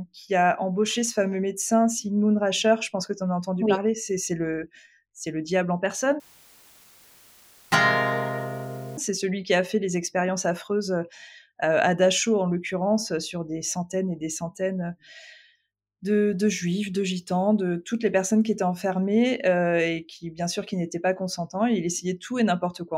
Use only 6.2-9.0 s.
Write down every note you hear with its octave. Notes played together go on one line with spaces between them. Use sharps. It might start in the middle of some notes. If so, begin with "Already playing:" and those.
C3 G#3 F4 A#4